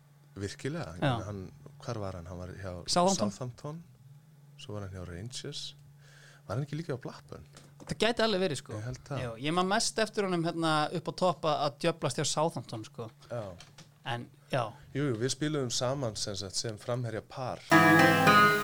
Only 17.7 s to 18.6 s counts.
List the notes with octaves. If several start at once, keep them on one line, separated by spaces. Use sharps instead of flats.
G#2 E3 E4
C4
G#3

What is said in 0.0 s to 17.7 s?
Virkilega, meina, hann, hvar var hann? Hann var hjá Southampton. Southampton Svo var hann hjá Rangers Var hann ekki líka á Blackburn? Það gæti alveg verið sko. Ég. Já, Ég maður mest eftir honum hérna upp á toppa að djöblast hjá Southampton sko. Já. En já, Jú, jú, við spilum saman sem, sem framherja par.